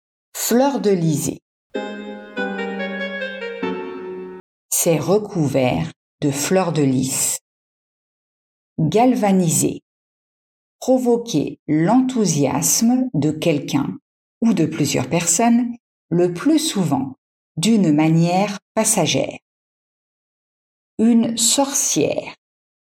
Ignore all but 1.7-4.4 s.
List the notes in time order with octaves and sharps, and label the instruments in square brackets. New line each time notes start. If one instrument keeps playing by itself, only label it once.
[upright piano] G#3 [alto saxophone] C5
[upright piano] G3 [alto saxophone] B4
[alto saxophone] A#4
C#5
C#5
C5
A#4
[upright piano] F#3 [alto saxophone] A4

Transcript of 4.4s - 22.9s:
C'est recouvert de fleurs de lys. Galvaniser. Provoquer l'enthousiasme de quelqu'un ou de plusieurs personnes le plus souvent d'une manière passagère. Une sorcière,